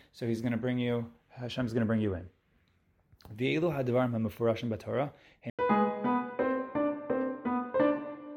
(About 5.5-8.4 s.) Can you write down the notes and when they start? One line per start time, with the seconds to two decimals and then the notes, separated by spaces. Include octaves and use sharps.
5.59 B4
5.69 G#3 G#4
6.04 B3 B4
6.39 C4 C5
6.75 D4 D5
7.10 C4 C5
7.45 B3 B4
7.74 C5
7.80 D4 D5